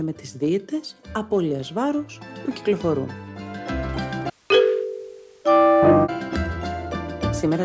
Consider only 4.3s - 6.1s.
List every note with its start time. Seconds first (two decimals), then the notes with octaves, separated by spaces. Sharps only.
4.50 G4 A4 B4
5.46 E4 D5 G5 D6
5.82 G1 F3 D#4